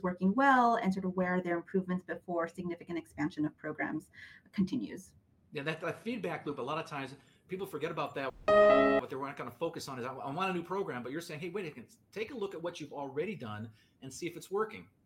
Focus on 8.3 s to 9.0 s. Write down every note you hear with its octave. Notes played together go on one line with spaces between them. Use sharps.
G#3 D#5
C#4 E5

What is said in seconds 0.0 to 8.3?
working well and sort of where are improvements before significant expansion of programs continues. Yeah, that, that feedback loop, a lot of times people forget about that.